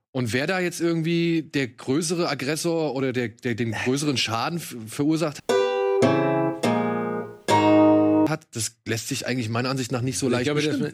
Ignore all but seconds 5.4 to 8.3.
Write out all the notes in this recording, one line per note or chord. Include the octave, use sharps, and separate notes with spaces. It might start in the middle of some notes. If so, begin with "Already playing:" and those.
G4 B4
C#3 E3 C4 E4
A#2 F3 G#3
G#2 D#3 D#4 F#4 A#5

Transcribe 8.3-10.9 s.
hat, das lässt sich eigentlich meiner Ansicht nach nicht so ich leicht glaube, dass bestimmen.